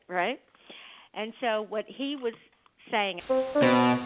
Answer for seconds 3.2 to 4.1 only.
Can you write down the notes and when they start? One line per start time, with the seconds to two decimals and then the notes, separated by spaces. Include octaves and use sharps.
3.30 C4
3.55 D4
3.62 B2 C4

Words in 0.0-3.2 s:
right? And so, what he was saying